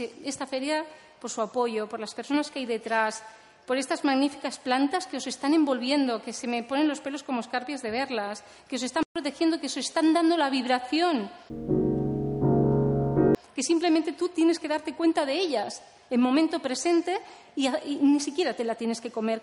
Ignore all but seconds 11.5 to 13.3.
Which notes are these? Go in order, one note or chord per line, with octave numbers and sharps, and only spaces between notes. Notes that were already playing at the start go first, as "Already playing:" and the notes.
Already playing: C#2 C#3 A#3 D#4
C#2 C#3 F#3 A#3 D#4
C#2 C#3 F#3 A#3 D#4
C#3 F#3 A#3 D#4